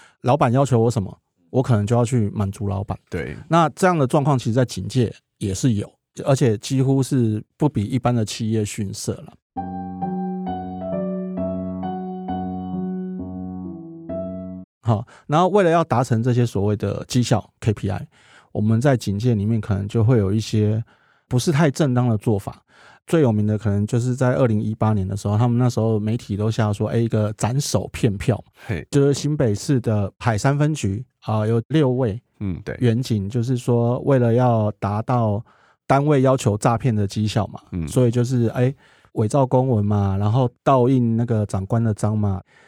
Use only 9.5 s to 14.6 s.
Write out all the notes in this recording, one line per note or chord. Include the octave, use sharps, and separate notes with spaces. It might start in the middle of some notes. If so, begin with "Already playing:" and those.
F#2 G5
F#3 G5
F#2 F#5
E5
F#3 D5
F#2 E5
F#3 F#5
F#2 F#5
F#3
F#2
E3
F#2 E5